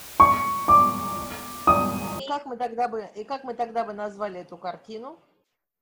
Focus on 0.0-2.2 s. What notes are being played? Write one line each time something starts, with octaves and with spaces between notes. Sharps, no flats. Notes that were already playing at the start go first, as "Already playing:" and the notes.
C#6
D6
D#6